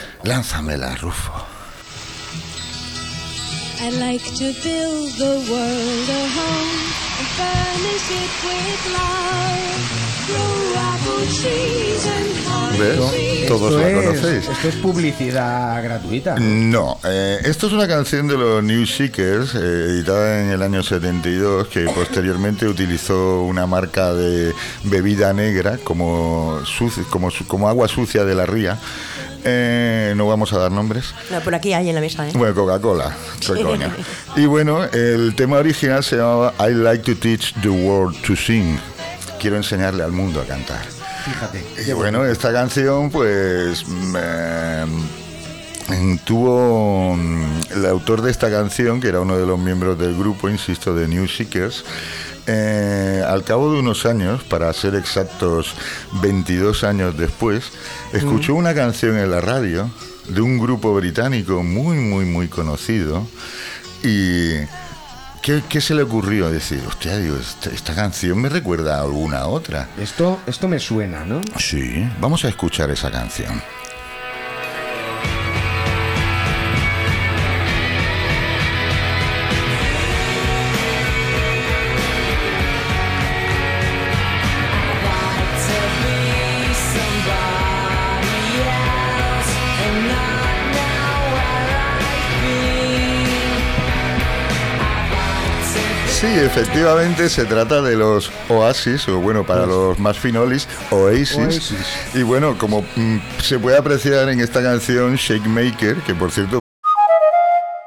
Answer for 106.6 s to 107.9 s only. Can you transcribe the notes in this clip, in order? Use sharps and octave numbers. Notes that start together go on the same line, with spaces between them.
D#6
G#5
E5
D#5
F5